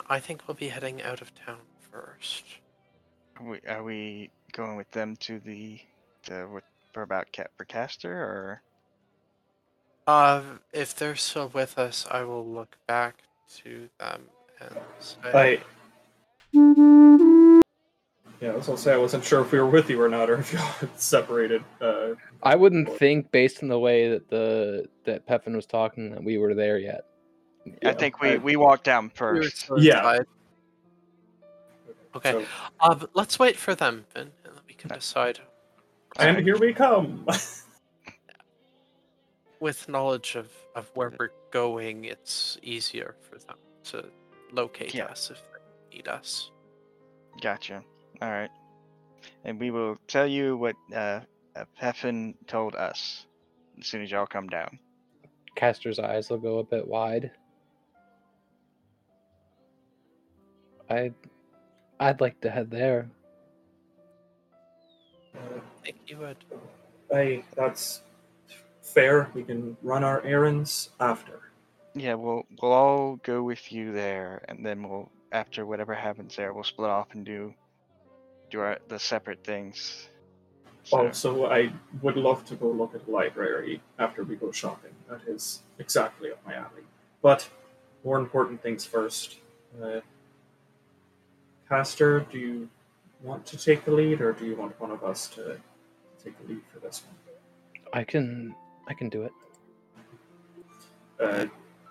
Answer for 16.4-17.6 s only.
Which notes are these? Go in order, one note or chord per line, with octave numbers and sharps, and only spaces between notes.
D4
D4
F4
E4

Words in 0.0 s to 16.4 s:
I think we'll be heading out of town first. Are we, are we going with them to the the what for about cat for caster or? Uh, if they're still with us, I will look back to them and say, I.